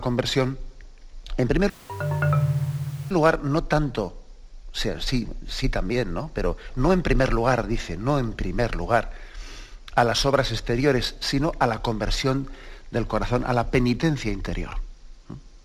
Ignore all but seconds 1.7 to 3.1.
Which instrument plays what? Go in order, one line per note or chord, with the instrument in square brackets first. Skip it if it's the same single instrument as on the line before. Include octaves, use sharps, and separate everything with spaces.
[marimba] G2
D3
F#2
D3
C3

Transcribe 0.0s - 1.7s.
conversión, en primer